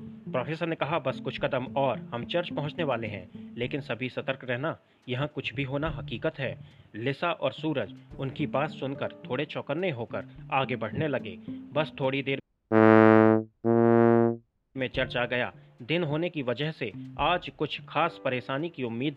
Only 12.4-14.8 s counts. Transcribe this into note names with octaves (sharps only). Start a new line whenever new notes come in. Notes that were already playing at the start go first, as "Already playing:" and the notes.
A2
A#2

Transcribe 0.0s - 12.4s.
प्रोफेसर ने कहा, बस कुछ कदम और, हम चर्च पहुँचने वाले हैं। लेकिन सभी सतर्क रहना, यहाँ कुछ भी होना हकीकत है। लिसा और सूरज, उनकी बात सुनकर थोड़े चौकन्ने होकर आगे बढ़ने लगे। बस थोड़ी देर